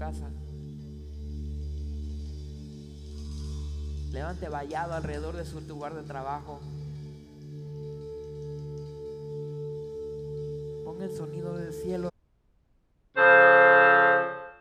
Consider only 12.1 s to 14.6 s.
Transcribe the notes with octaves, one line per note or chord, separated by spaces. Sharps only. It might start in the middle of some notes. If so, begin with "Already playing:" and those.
C#3 F3 A4 C5